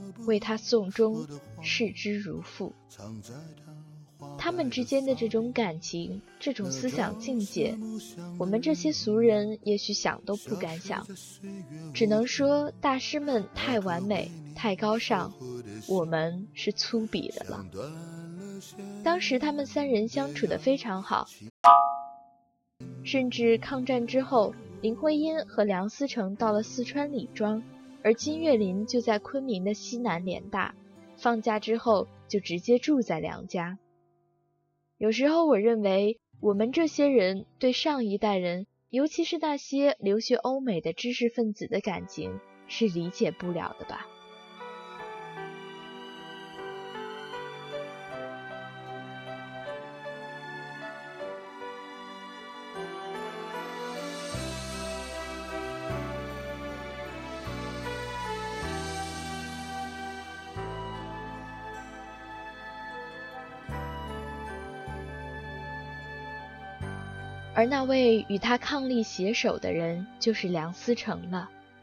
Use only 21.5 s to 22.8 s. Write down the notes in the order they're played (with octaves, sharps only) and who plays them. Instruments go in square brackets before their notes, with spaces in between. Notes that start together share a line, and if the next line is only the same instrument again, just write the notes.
[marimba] F5 G#5 B5 D6 D#6